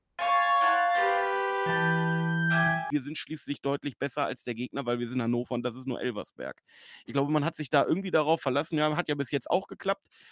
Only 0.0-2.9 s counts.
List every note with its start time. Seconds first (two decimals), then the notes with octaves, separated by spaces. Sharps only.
0.19 C#5 F5 G#5 C6 C#6 A6
0.61 E4 F#5 A5
0.95 G4 B4 C5
1.66 E3 A5 G6
2.50 G4 E5 G#5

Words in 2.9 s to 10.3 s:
Wir sind schließlich deutlich besser als der Gegner, weil wir sind Hannover und das ist nur Elversberg. Ich glaube, man hat sich da irgendwie darauf verlassen. Ja, hat ja bis jetzt auch geklappt.